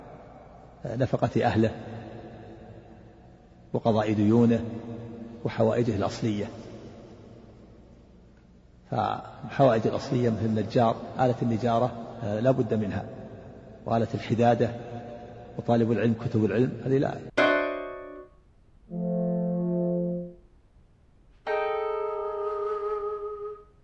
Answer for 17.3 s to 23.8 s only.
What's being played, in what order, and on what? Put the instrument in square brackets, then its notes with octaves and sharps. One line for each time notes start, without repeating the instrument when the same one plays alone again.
[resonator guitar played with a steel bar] D4 F#4 C5 C#5 D#5 E5
[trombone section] F3 A3
[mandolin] D#4 A4 G5 [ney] G#4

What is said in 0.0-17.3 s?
نفقة أهله وقضاء ديونه وحوائجه الأصلية. فالحوائج الأصلية مثل النجار آلة النجارة آه، لا بد منها. وآلة الحدادة وطالب العلم كتب العلم هذه لا